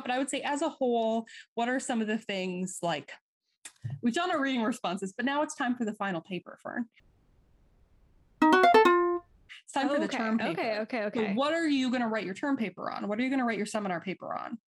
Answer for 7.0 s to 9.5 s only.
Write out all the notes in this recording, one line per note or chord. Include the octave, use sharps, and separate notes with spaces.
D#4
F#4
F5
A4
F4